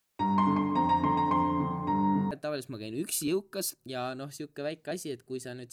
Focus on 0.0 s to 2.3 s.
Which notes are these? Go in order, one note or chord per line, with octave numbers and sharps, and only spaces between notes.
G2 A#5
C6
D3
C6
F2 A#5
A#5
D3 C6
A#5
F2 C6
D3
G2 A#5
D3